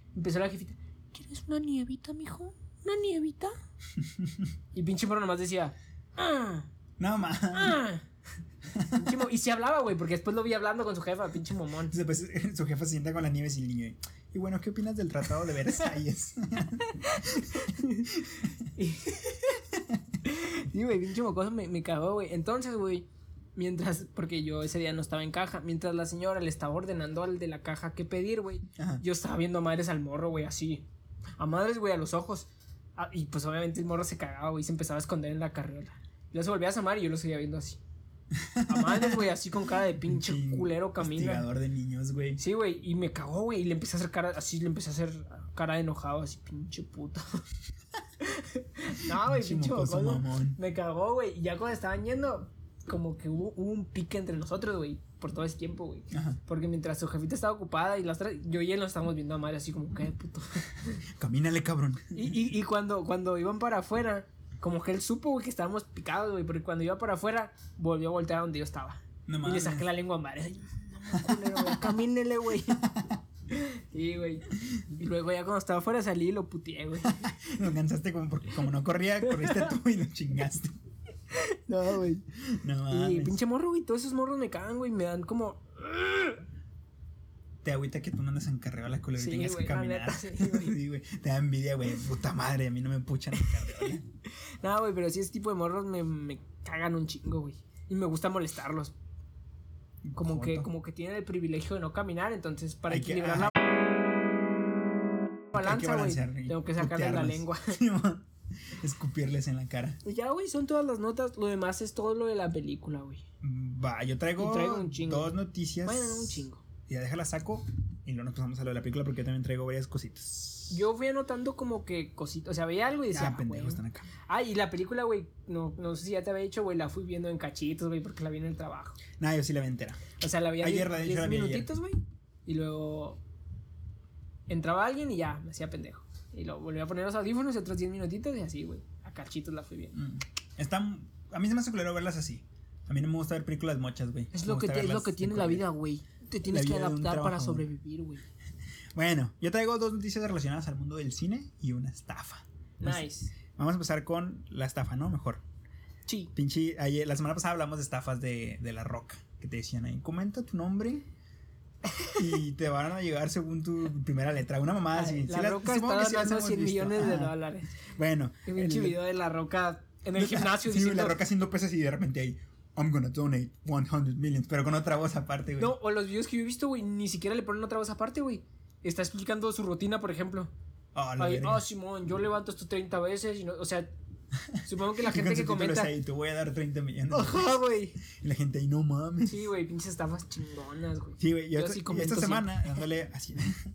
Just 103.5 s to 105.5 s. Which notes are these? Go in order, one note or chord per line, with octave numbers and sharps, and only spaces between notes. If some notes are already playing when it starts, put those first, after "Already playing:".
G3 G#3 B3 C#4 E4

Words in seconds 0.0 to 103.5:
Empezó la jefita. ¿Quieres una nievita, mijo? ¿Una nievita? y pinche morro nomás decía. Ah, No, ma. ah. Y se hablaba, güey, porque después lo vi hablando con su jefa, pinche momón. Entonces, pues, su jefa se sienta con la nieve y el niño. Y, y bueno, ¿qué opinas del Tratado de Versalles? Sí, güey, pinche mocoso me, me cagó, güey. Entonces, güey, mientras, porque yo ese día no estaba en caja, mientras la señora le estaba ordenando al de la caja qué pedir, güey, yo estaba viendo a madres al morro, güey, así. A madres, güey, a los ojos. Ah, y pues obviamente el morro se cagaba, güey, y se empezaba a esconder en la carriola. Y luego se volvía a asomar y yo lo seguía viendo así. A madres, güey, así con cara de pinche culero camina. Castigador de niños, güey. Sí, güey, y me cagó, güey, y le empecé a hacer cara, así le empecé a hacer cara de enojado, así, pinche puto. no, güey, Pinche. Me cagó, güey, y ya cuando estaban yendo, como que hubo, hubo un pique entre nosotros, güey, por todo ese tiempo, güey. Porque mientras su jefita estaba ocupada y las otras, yo y él nos estábamos viendo a madre así como, ¿qué puto? Camínale, cabrón. y, y, y cuando, cuando iban para afuera, como que él supo, güey, que estábamos picados, güey, porque cuando iba para afuera, volvió a voltear a donde yo estaba. No y le saqué la lengua a madre. No, camínele, güey. Sí, güey. Y luego ya cuando estaba afuera salí y lo puteé, güey. Lo cansaste como porque como no corría, corriste tú y lo chingaste. No, güey. No Y mames. pinche morro, güey, todos esos morros me cagan, güey, me dan como... Te agüita que tú no andas en carrera la Sí, y tengas que caminar. neta, sí, güey. Sí, güey. Te da envidia, güey. Puta madre, a mí no me puchan en carrera. No, güey, pero sí ese tipo de morros me, me cagan un chingo, güey. Y me gusta molestarlos. Como que, como que tienen el privilegio de no caminar, entonces para Hay equilibrar la